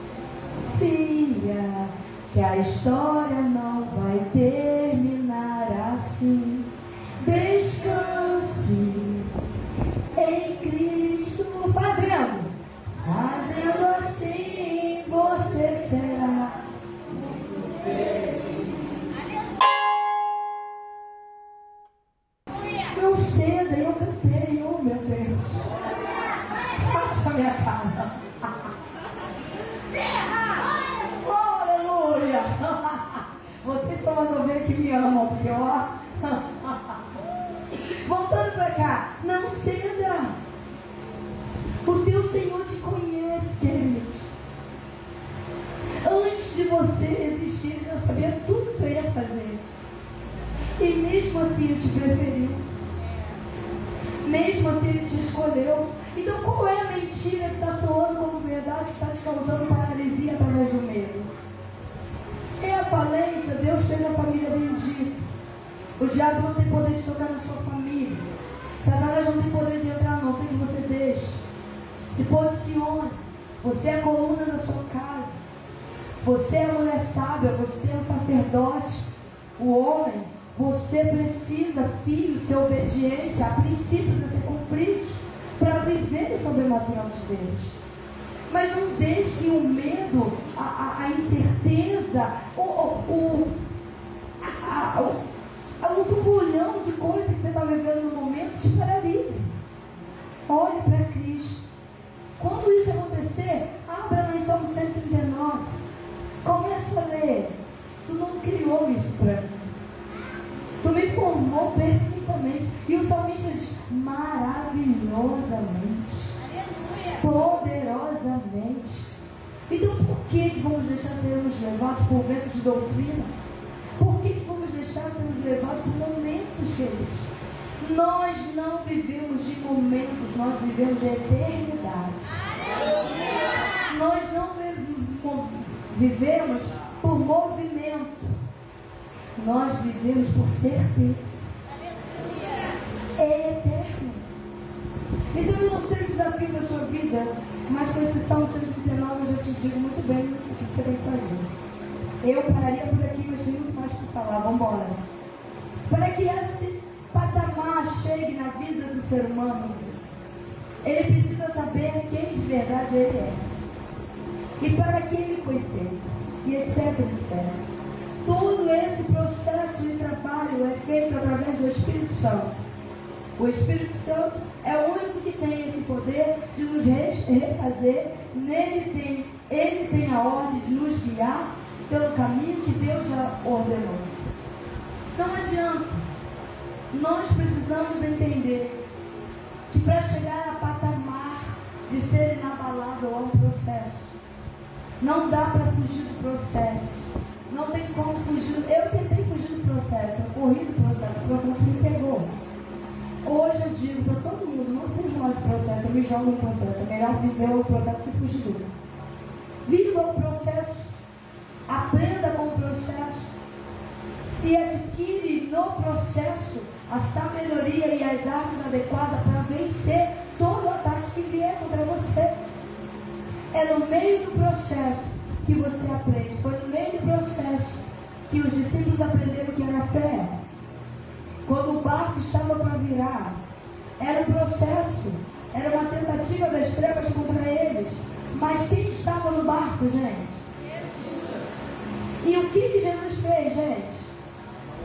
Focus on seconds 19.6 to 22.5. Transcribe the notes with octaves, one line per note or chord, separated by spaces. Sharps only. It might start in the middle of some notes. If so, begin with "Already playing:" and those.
G#4 C#5 C6